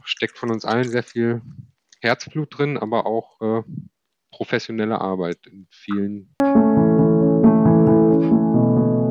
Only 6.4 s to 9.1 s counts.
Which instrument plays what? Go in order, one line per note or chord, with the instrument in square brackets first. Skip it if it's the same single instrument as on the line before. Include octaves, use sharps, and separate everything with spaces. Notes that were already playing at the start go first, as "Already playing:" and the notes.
Already playing: [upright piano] C#4
A3
E3
E3
C#4
A3
E3
E3
C#4
A3
B2
B2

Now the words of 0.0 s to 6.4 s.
steckt von uns allen sehr viel Herzblut drin, aber auch äh, professionelle Arbeit in vielen